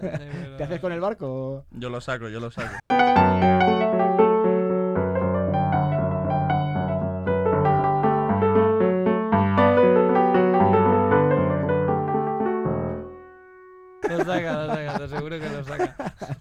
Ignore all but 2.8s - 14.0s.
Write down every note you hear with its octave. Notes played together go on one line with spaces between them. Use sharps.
B3 G5
F#5
G5
F#2 A5
F#3 G5
F#5
A3
E5
F#3
G4
A3 A4
F#3
F#3
F#2 B4
C5
F#2
D5
G1
G5
G1 F#5
E5
F#2
E5
G1
G5
G1 F#5
F#2
E5
F#2
F#2 B4
A4
G1
G4
G1
G4
A3 G4
G2
A4
A3
F#3
A3
G2
B3 D5
B4
F#3
A4
B3
G4
F#3 F#4
G4
G2
A4
B3
A4
D3 B4
C5
F#2
D5
D3
B4
A3 G4
G4
A3
G4
A3
F#4
E1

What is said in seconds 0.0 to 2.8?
¿Qué haces con el barco? Yo lo saco, yo lo saco.